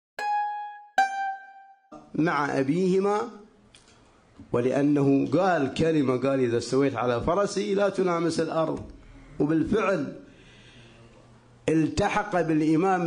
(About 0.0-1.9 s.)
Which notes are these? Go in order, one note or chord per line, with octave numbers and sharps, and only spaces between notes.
G#5
G5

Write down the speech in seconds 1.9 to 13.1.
مع أبيهما ولأنه قال كلمة قال إذا استويت على فرسي لا تلامس الأرض وبالفعل التحق بالإمام